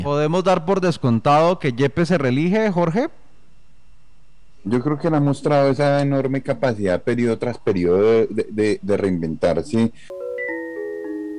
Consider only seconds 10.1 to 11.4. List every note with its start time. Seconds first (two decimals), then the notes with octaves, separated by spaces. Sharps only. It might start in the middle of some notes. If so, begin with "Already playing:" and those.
Already playing: F#4 C#5
10.20 B4
10.38 B6
10.48 E4 A#6
10.76 G#4
11.04 D#4